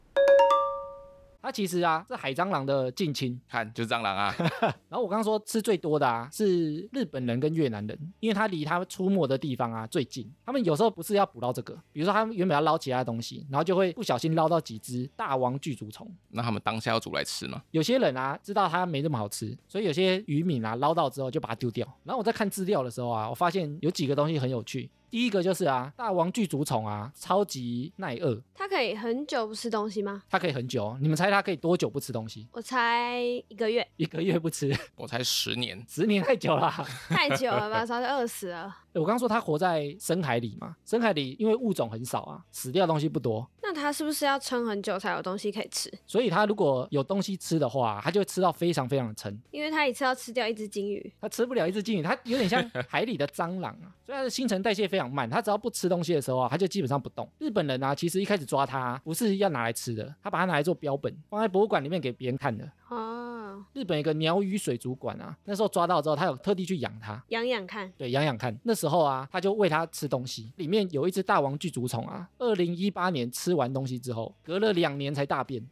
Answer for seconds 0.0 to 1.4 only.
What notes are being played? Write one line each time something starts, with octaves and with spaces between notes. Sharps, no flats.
C#5
C#5
A#5
D6